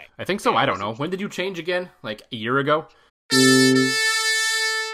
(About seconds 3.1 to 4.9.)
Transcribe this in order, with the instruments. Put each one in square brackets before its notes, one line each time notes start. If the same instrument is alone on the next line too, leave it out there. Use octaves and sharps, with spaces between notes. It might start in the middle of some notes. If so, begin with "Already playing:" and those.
[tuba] C3 [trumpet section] A4
[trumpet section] A4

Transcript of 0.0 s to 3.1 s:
Yeah. I think so. Yeah, I don't know. When did you change again? Like a year ago?